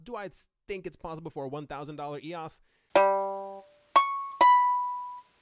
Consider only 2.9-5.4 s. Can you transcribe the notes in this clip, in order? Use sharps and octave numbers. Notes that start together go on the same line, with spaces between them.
G3
C#6
B5